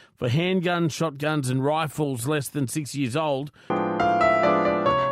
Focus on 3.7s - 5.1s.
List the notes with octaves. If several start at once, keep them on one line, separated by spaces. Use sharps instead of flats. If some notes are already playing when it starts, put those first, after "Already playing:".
Already playing: A2 F3 G#3 B3 D4 G5
A2 F5
E5
F3 G#3 B3 D4 D5
D5
C3 C#5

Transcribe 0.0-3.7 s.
for handguns, shotguns, and rifles less than six years old,